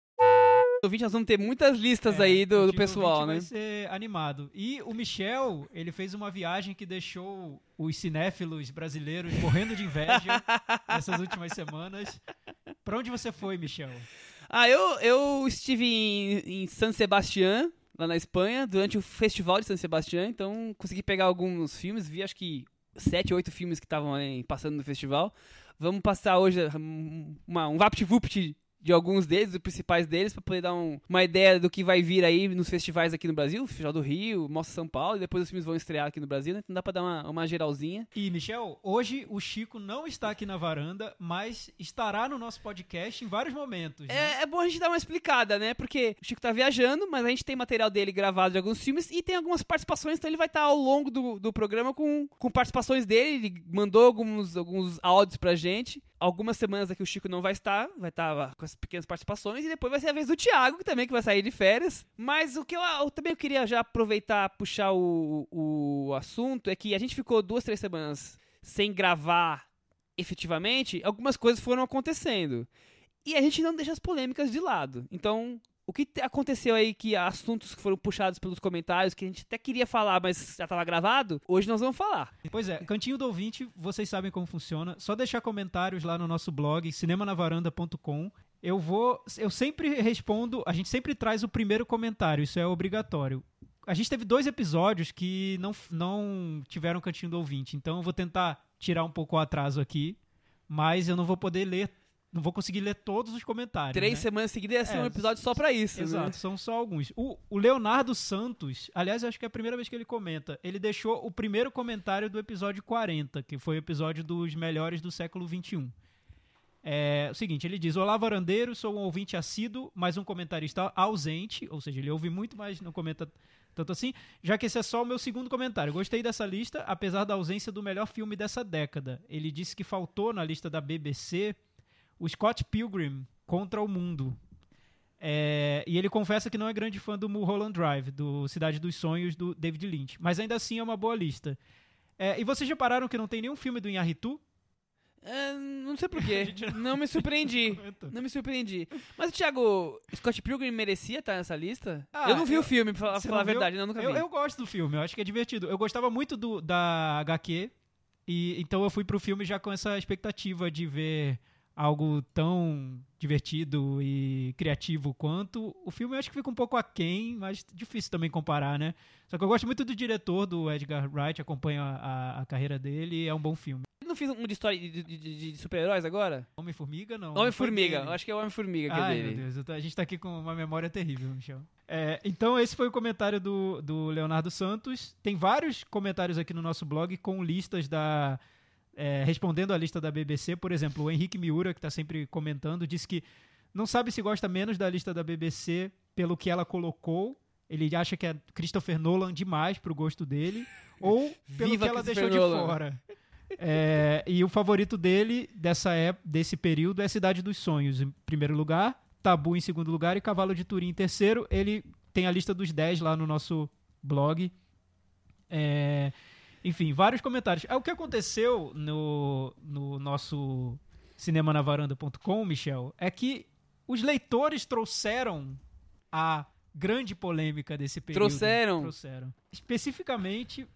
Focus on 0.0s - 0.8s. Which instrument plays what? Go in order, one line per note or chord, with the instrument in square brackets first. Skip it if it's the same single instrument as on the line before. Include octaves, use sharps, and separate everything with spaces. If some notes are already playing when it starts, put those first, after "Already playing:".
[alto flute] B4 [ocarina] A5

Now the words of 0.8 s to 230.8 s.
Ouvinte, nós vamos ter muitas listas é, aí do, do pessoal, né? Vai ser animado. E o Michel, ele fez uma viagem que deixou os cinéfilos brasileiros morrendo de inveja nessas últimas semanas. Para onde você foi, Michel? Ah, eu, eu estive em, em San Sebastián, lá na Espanha, durante o festival de San Sebastián, então consegui pegar alguns filmes, vi acho que sete, oito filmes que estavam passando no festival. Vamos passar hoje uma, um VaptVupt de alguns deles, dos principais deles, para poder dar um, uma ideia do que vai vir aí nos festivais aqui no Brasil, Festival do Rio, Mostra São Paulo, e depois os filmes vão estrear aqui no Brasil, né? Então dá pra dar uma, uma geralzinha. E, Michel, hoje o Chico não está aqui na varanda, mas estará no nosso podcast em vários momentos. Né? É, é bom a gente dar uma explicada, né? Porque o Chico tá viajando, mas a gente tem material dele gravado de alguns filmes e tem algumas participações, então ele vai estar ao longo do, do programa com, com participações dele. Ele mandou alguns, alguns áudios pra gente algumas semanas aqui o Chico não vai estar, vai estar com as pequenas participações, e depois vai ser a vez do Thiago, que também que vai sair de férias. Mas o que eu, eu também queria já aproveitar, puxar o, o assunto, é que a gente ficou duas, três semanas sem gravar efetivamente, algumas coisas foram acontecendo. E a gente não deixa as polêmicas de lado. Então, o que aconteceu aí que assuntos que foram puxados pelos comentários que a gente até queria falar, mas já estava gravado, hoje nós vamos falar. Pois é, Cantinho do Ouvinte, vocês sabem como funciona. Só deixar comentários lá no nosso blog, cinemanavaranda.com. Eu vou. Eu sempre respondo. A gente sempre traz o primeiro comentário, isso é obrigatório. A gente teve dois episódios que não, não tiveram cantinho do ouvinte, então eu vou tentar tirar um pouco o atraso aqui, mas eu não vou poder ler não vou conseguir ler todos os comentários. Três né? semanas seguidas ia ser é, um episódio só para isso. Né? Exato, né? são só alguns. O, o, Leonardo Santos, aliás, acho que é a primeira vez que ele comenta. Ele deixou o primeiro comentário do episódio 40, que foi o episódio dos melhores do século XXI. É o seguinte, ele diz: Olá, varandeiro, sou um ouvinte assíduo, mas um comentarista ausente, ou seja, ele ouve muito, mas não comenta tanto assim, já que esse é só o meu segundo comentário. Gostei dessa lista, apesar da ausência do melhor filme dessa década. Ele disse que faltou na lista da BBC o Scott Pilgrim contra o Mundo. É, e ele confessa que não é grande fã do Mulholland Drive, do Cidade dos Sonhos, do David Lynch. Mas ainda assim é uma boa lista. É, e vocês repararam que não tem nenhum filme do Inharitu? É, não sei porquê. não me surpreendi. não me surpreendi. Mas, Thiago, Scott Pilgrim merecia estar nessa lista? Ah, eu não vi eu, o filme, pra falar a verdade. Não, nunca eu, vi. Eu gosto do filme, eu acho que é divertido. Eu gostava muito do, da HQ. E, então eu fui pro filme já com essa expectativa de ver algo tão divertido e criativo quanto. O filme eu acho que fica um pouco aquém, mas difícil também comparar, né? Só que eu gosto muito do diretor, do Edgar Wright, acompanho a, a, a carreira dele e é um bom filme. Ele não fez um de história de, de, de, super-heróis agora? Homem-Formiga, não. Homem-Formiga, eu acho que é o Homem-Formiga que Ai, é dele. meu Deus, a gente tá aqui com uma memória terrível, Michel. É, então, esse foi o comentário do, do Leonardo Santos. Tem vários comentários aqui no nosso blog com listas da é, respondendo à lista da BBC, por exemplo, o Henrique Miura, que está sempre comentando, disse que não sabe se gosta menos da lista da BBC pelo que ela colocou. Ele acha que é Christopher Nolan demais pro gosto dele, ou pelo que ela deixou Nolan. de fora. É, e o favorito dele dessa época, desse período é Cidade dos Sonhos, em primeiro lugar, Tabu em segundo lugar e Cavalo de Turim em terceiro. Ele tem a lista dos 10 lá no nosso blog. É, enfim, vários comentários. É, o que aconteceu no, no nosso cinemanavaranda.com, Michel, é que os leitores trouxeram a grande polêmica desse período. Trouxeram. Trouxeram. Especificamente,